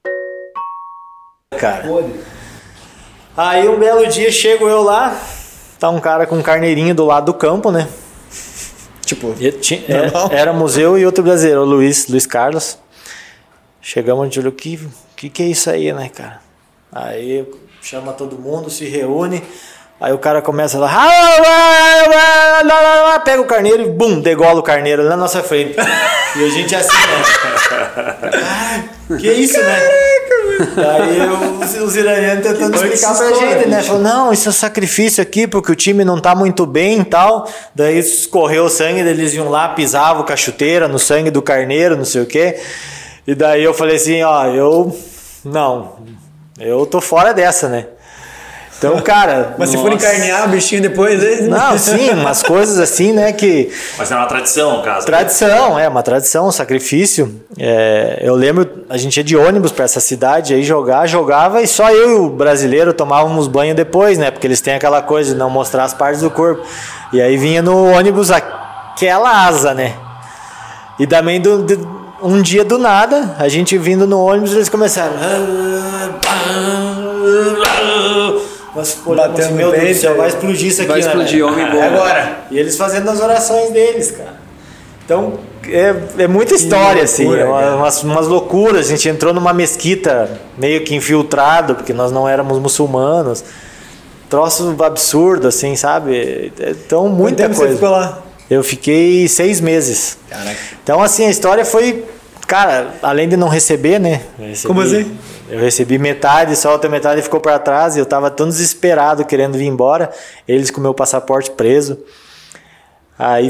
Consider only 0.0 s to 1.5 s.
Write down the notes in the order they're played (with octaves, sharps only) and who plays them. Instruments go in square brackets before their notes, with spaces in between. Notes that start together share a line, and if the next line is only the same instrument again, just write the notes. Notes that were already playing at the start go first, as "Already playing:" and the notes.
[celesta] F#4 B4 C#5 A#6
A#5 C#6